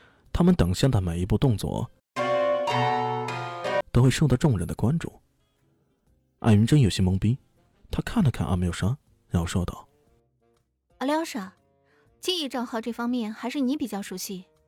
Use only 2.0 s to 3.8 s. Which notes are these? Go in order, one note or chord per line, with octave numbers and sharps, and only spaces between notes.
C4 F4 F#4 D5
B2 A4 F#5 A#5
F3
G3 D#4 F#4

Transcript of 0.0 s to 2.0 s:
他们等下的每一步动作。